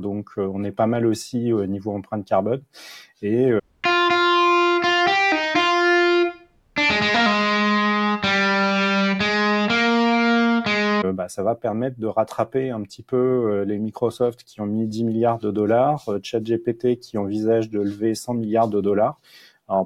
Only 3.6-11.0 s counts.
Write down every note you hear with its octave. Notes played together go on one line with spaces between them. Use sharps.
F4
F4
F4
G4
D#4
F4
D4
G#3
G#3
A#3
G#3
G3
G#3
A#3
G#3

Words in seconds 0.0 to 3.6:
donc on est pas mal aussi au niveau empreinte carbone. Et